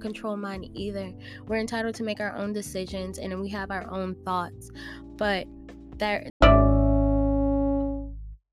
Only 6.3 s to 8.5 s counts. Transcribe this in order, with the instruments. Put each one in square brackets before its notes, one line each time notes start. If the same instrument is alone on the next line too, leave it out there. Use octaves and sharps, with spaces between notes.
[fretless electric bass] G#1 [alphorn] C#4 [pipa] D5 E5